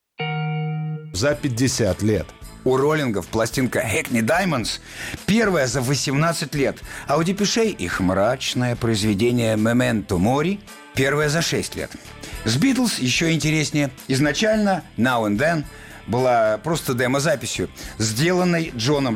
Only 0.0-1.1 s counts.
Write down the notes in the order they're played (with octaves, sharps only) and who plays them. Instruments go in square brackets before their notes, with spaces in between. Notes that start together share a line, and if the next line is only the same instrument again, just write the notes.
[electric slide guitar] D#3 A#4 F#5